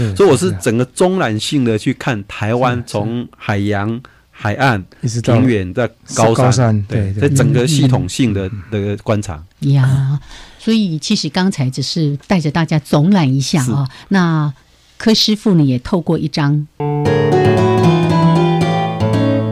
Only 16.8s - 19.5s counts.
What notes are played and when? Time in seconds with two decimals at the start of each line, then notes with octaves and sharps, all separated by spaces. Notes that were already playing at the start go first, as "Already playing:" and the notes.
Already playing: D3
17.05 A2 G#4 A#4
17.32 F#4 G#4
17.45 A2
17.57 E4 F#4
17.77 E4
17.83 E3 D#4 F4
18.03 D#4
18.09 D4 E4
18.22 E3
18.35 F4 G4
18.61 A2 F4 G4
19.00 A2
19.13 C#4 D#4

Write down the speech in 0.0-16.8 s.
所以我是整个中览性的去看台湾，从海洋、海岸、平原在高山，对，在整个系统性的的观察。呀，所以其实刚才只是带着大家总览一下啊。那柯师傅呢，也透过一张。